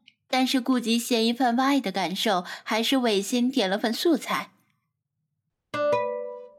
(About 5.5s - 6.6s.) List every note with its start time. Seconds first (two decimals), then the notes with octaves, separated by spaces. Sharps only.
5.74 D4
5.92 B4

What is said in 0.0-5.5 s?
但是顾及嫌疑犯 Y 的感受，还是违心点了份素菜，